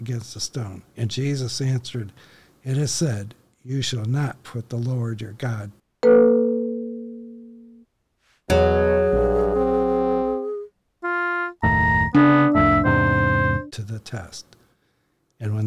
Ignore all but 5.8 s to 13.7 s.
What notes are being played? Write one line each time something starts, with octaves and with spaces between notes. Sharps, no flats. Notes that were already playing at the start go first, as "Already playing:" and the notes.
A#3 A4 B4
E2 B2 F#3 G#4
A#1 G2
C4
F4
F#1 D#2 A2 A#5
C#3 B3 D4
C2 F2 A2 E5
E2 G#2 C3 C5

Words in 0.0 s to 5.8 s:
against a stone. And Jesus answered, It is said, You shall not put the Lord your God